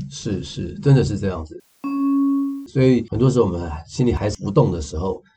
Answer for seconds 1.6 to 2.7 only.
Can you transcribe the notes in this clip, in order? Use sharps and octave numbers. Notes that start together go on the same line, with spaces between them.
C#4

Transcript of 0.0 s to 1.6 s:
是是，真的是这样子。